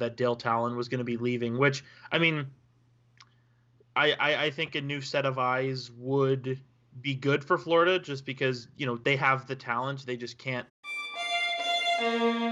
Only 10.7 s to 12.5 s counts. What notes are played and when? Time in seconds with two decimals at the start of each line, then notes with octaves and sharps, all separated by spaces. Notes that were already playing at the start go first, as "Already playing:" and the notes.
10.85 D6
11.16 F5
11.60 F5
12.01 A#3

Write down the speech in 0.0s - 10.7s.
that Dale Tallon was going to be leaving, which I mean, I, I, I think a new set of eyes would be good for Florida just because, you know, they have the talent. They just can't